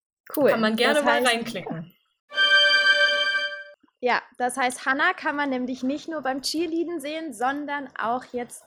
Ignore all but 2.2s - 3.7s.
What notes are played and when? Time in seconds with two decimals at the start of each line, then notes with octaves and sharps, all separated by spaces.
2.34 D5 G6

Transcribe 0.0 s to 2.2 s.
Cool. Kann man gerne das heißt, mal reinklicken.